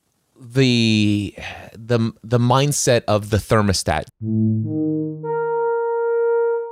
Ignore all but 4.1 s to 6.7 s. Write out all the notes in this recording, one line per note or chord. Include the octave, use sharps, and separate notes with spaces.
A2
D#3
A#4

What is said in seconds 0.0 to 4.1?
the the the mindset of the thermostat.